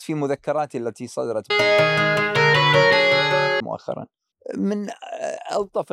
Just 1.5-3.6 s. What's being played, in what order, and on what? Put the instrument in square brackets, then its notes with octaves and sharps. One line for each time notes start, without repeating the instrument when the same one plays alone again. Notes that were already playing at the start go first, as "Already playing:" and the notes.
Already playing: [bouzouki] G#3 [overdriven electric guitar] G#4
[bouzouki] D#4
D#3
G#3
G#3
[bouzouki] D3 [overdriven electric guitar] A#4
[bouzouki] F#3 [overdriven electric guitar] B4
[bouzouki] F#3 [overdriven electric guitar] A#4
[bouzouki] D4 [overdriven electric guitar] G#4
[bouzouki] D3
F#3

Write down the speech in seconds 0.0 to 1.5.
في مذكراته التي صدرت